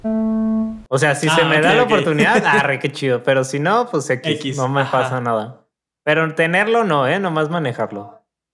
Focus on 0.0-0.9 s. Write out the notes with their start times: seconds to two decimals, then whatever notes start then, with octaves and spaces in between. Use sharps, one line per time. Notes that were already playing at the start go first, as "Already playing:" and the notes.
0.04 A3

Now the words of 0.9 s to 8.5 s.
O sea, si Ah, se me da ok, la oportunidad, arre, qué chido. Pero si no, pues X, X, no me ajá. pasa nada. Pero tenerlo no, ¿eh? Nomás manejarlo.